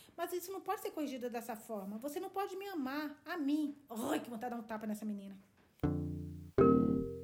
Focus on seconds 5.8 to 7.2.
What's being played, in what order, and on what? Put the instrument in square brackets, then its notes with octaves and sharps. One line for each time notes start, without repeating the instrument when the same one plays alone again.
[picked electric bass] F2 D3
[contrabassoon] D1 [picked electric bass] F2 C3 [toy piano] G4 A#4